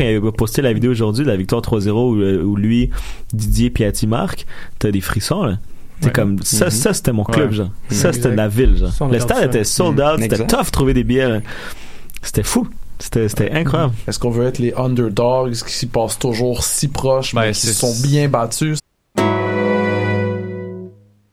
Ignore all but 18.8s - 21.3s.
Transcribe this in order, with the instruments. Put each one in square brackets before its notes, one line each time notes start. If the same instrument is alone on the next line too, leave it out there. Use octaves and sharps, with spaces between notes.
[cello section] G#2 B4 [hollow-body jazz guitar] F#3 E4